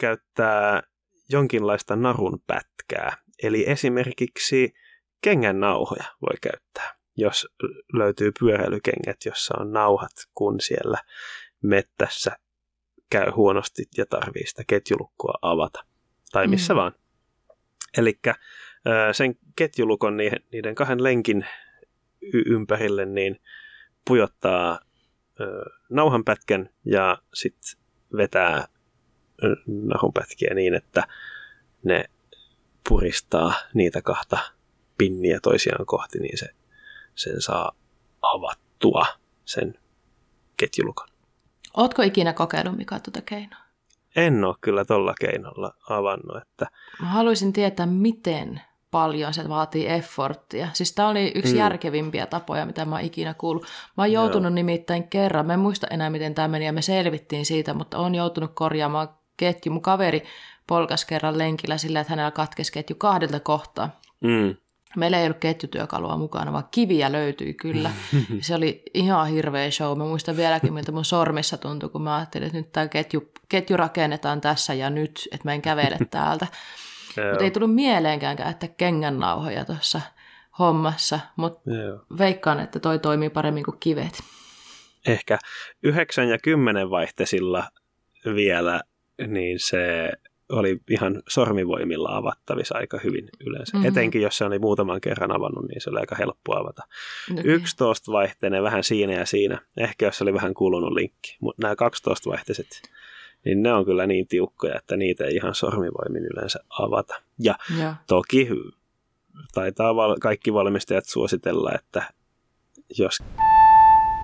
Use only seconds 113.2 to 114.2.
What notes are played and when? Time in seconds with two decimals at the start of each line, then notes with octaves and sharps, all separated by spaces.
113.40 A5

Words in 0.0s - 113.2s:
käyttää jonkinlaista narun pätkää. Eli esimerkiksi kengän nauhoja voi käyttää, jos löytyy pyöräilykengät, jossa on nauhat, kun siellä mettässä käy huonosti ja tarvii sitä ketjulukkoa avata. Tai missä mm. vaan. Eli sen ketjulukon niiden kahden lenkin ympärille niin pujottaa nauhanpätkän ja sitten vetää nauhanpätkiä niin, että ne puristaa niitä kahta pinniä toisiaan kohti, niin se, sen saa avattua sen ketjulukon. Ootko ikinä kokeillut Mika tuota keinoa? En ole kyllä tuolla keinolla avannut. Että... Mä haluaisin tietää, miten paljon se vaatii efforttia. Siis tämä oli yksi hmm. järkevimpiä tapoja, mitä mä oon ikinä kuullut. Mä oon joutunut Joo. nimittäin kerran, mä en muista enää miten tämä meni ja me selvittiin siitä, mutta on joutunut korjaamaan ketju. Mun kaveri polkas kerran lenkillä sillä, että hänellä katkesi ketju kahdelta kohtaa. Hmm. Meillä ei ollut ketjutyökalua mukana, vaan kiviä löytyi kyllä. Se oli ihan hirveä show. Mä muistan vieläkin, miltä mun sormissa tuntui, kun mä ajattelin, että nyt tämä ketju, ketju rakennetaan tässä ja nyt, että mä en kävele täältä. Mutta ei tullut mieleenkään käyttää kengännauhoja tuossa hommassa, mutta veikkaan, että toi toimii paremmin kuin kivet. Ehkä 9 ja 10 vaihteisilla vielä, niin se oli ihan sormivoimilla avattavissa aika hyvin yleensä. Mm-hmm. Etenkin jos se oli muutaman kerran avannut, niin se oli aika helppo avata. Okay. 11 vaihteinen vähän siinä ja siinä. Ehkä jos oli vähän kulunut linkki. Mutta nämä 12 vaihteiset, niin ne on kyllä niin tiukkoja, että niitä ei ihan sormivoimin yleensä avata. Ja, ja. toki taitaa val- kaikki valmistajat suositella, että jos